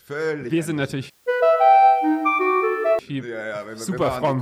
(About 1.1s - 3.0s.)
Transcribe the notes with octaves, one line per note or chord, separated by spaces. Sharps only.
B4
E5
G5
D#4
D6
F#4
A4
E5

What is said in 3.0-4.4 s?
viel ja, ja, wir, super wir fromm